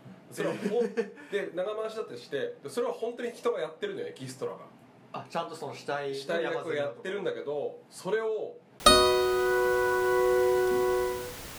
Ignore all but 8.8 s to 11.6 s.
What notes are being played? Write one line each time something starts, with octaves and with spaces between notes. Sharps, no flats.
F#4 B4 D#5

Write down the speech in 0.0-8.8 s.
それはで長回しだったりしてでそれは本当に人がやってるのよエキストラが。あちゃんとその死体死体役をやってるんだけどそれを